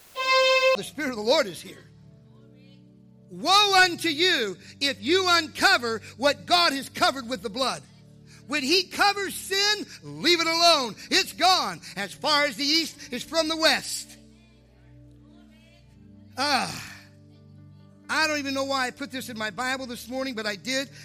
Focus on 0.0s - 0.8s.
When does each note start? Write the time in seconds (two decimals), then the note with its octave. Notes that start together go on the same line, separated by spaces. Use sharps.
0.19 C5